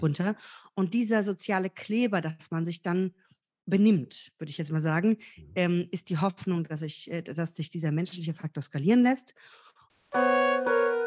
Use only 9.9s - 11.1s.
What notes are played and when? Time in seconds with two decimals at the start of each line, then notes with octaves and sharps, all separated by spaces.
10.14 B3 C5 C#5
10.66 A#4 B4 C#5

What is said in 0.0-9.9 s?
runter. Und dieser soziale Kleber, dass man sich dann benimmt, würde ich jetzt mal sagen, mhm. ähm, ist die Hoffnung, dass, ich, äh, dass sich dieser menschliche Faktor skalieren lässt.